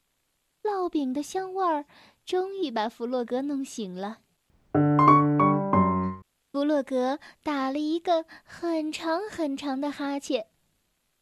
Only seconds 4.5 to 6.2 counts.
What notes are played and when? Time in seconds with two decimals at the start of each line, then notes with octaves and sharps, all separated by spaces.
4.75 D3
4.99 C6
5.07 D3 C#6
5.40 G3 C#6
5.73 F#2 C6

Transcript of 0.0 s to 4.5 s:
烙饼的香味儿。终于把弗洛格弄醒了，